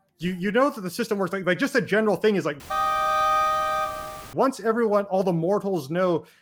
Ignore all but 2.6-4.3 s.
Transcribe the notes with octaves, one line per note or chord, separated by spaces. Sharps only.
D#5 G5 D6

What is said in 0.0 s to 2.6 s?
you you know that the system works like like just a general thing is like